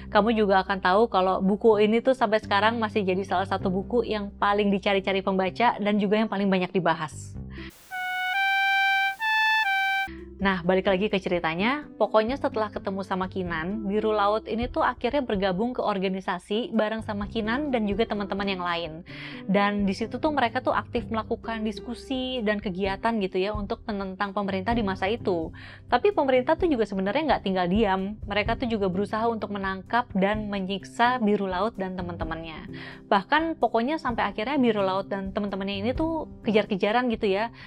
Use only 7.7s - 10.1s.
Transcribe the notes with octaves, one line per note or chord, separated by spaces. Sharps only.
F#5
G5
A5
G5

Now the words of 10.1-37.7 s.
Nah, balik lagi ke ceritanya, pokoknya setelah ketemu sama Kinan, Biru Laut ini tuh akhirnya bergabung ke organisasi bareng sama Kinan dan juga teman-teman yang lain. Dan di situ tuh mereka tuh aktif melakukan diskusi dan kegiatan gitu ya untuk menentang pemerintah di masa itu. Tapi pemerintah tuh juga sebenarnya nggak tinggal diam. Mereka tuh juga berusaha untuk menangkap dan menyiksa Biru Laut dan teman-temannya. Bahkan pokoknya sampai akhirnya Biru Laut dan teman-temannya ini tuh kejar-kejaran gitu ya.